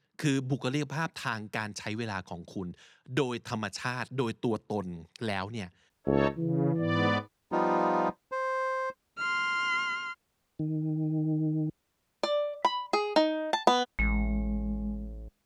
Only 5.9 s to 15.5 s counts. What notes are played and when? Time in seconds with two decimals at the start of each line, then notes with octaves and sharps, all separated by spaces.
6.07 C#2 D#4 A4 C#5
6.37 C#3 E3
6.77 G#2 B3 D5
7.52 F3 G3 B3 D#4 F4
8.32 C5
9.18 C6 F6
10.59 D#3
12.23 D5
12.65 B5
12.93 G#4
13.16 D#4
13.53 A5
13.67 B3
13.99 A1 G#3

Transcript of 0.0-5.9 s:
คือบุคลิกภาพทางการใช้เวลาของคุณโดยธรรมชาติโดยตัวตนแล้วเนี่ย